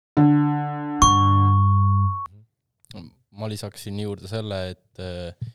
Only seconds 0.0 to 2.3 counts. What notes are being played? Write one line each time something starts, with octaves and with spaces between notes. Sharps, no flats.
D3
G2 C#6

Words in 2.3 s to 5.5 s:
-hmm. ma lisaksin juurde selle, et